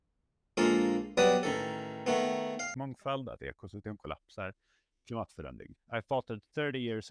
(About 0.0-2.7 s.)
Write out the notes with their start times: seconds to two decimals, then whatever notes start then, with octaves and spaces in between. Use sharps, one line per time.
0.57 A#1 G#3 A#3 F4 A4
1.17 F#3 G3 B3 B4 D5 D#6
1.43 A1 D#3 A4
2.07 D#3 A3 B3
2.59 F5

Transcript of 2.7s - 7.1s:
mångfald, att ekosystem kollapsar, klimatförändring. I thought that 30 years